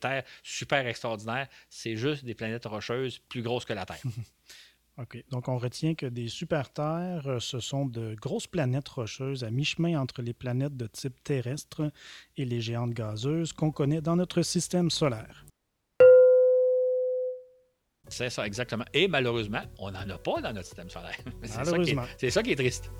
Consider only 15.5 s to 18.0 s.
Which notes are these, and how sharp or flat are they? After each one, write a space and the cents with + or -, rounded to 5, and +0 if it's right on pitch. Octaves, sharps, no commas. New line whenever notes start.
B4 +45